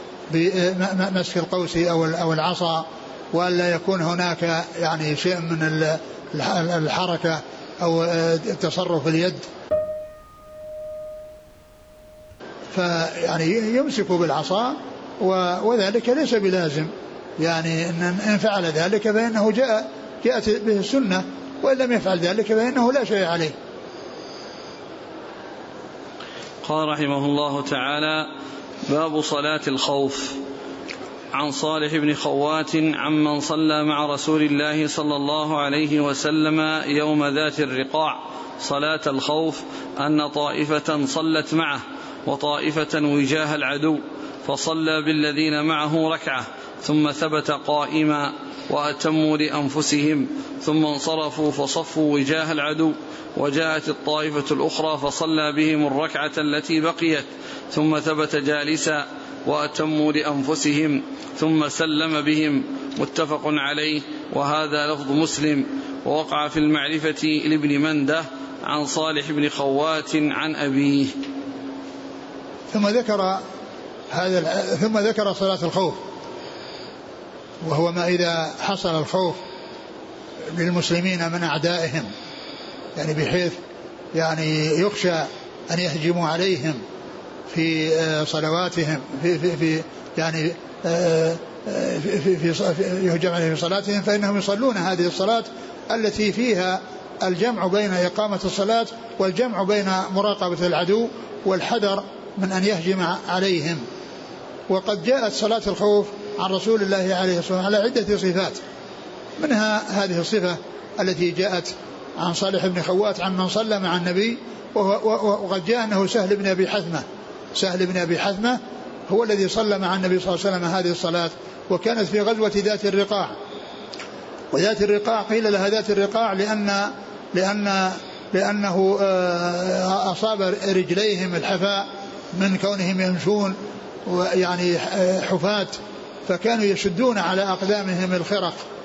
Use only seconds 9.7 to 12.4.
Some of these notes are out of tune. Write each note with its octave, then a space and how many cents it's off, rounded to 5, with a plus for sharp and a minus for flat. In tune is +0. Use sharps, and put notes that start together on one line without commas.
D#5 -20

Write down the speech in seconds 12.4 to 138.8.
فيعني يمسك بالعصا وذلك ليس بلازم يعني إن فعل ذلك فإنه جاء جاءت به السنة وإن لم يفعل ذلك فإنه لا شيء عليه. قال رحمه الله تعالى باب صلاة الخوف عن صالح بن خوات عمن صلى مع رسول الله صلى الله عليه وسلم يوم ذات الرقاع صلاة الخوف أن طائفة صلت معه وطائفة وجاه العدو فصلى بالذين معه ركعة ثم ثبت قائما وأتموا لأنفسهم ثم انصرفوا فصفوا وجاه العدو وجاءت الطائفة الأخرى فصلى بهم الركعة التي بقيت ثم ثبت جالسا وأتموا لأنفسهم ثم سلم بهم. متفق عليه. وهذا لفظ مسلم. ووقع في المعرفة لابن منده عن صالح بن خوات عن أبيه. ثم ذكر هذا ثم ذكر صلاة الخوف. وهو ما إذا حصل الخوف للمسلمين من أعدائهم. يعني بحيث يعني يخشى أن يهجموا عليهم. في آه، صلواتهم في في, في يعني آه، آه، في في, في يهجم عليهم في صلاتهم فإنهم يصلون هذه الصلاة التي فيها الجمع بين إقامة الصلاة والجمع بين مراقبة العدو والحذر من أن يهجم عليهم. وقد جاءت صلاة الخوف عن رسول الله عليه الصلاة والسلام على عدة صفات. منها هذه الصفة التي جاءت عن صالح بن خوات عمن صلى مع النبي وقد جاء أنه سهل بن أبي حثمة. سهل بن أبي حثمة هو الذي صلى مع النبي صلى الله عليه وسلم هذه الصلاة وكانت في غزوة ذات الرقاع. وذات الرقاع قيل لها ذات الرقاع لأن لأن لأنه آه، أصاب رجليهم الحفاء من كونهم يمشون ويعني حفاة فكانوا يشدون على أقدامهم الخرق